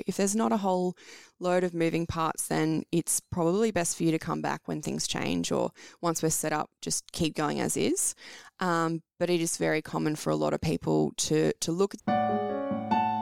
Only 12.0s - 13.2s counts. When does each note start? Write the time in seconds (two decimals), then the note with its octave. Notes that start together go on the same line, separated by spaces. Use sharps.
12.07 A2 D5 F#5
12.29 G#3
12.49 C#4
12.71 A2
12.91 A2 F#5 A5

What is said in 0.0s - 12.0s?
If there's not a whole load of moving parts, then it's probably best for you to come back when things change or once we're set up, just keep going as is. Um, but it is very common for a lot of people to to look at